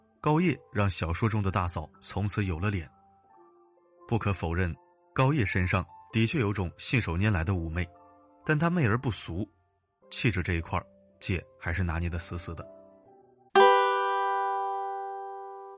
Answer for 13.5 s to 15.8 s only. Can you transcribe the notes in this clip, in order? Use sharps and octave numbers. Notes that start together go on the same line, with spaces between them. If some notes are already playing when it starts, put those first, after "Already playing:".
G4 B4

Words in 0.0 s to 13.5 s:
高叶让小说中的大嫂从此有了脸。不可否认，高叶身上的确有种信手拈来的妩媚，但她媚而不俗，气质这一块，姐还是拿捏的死死的。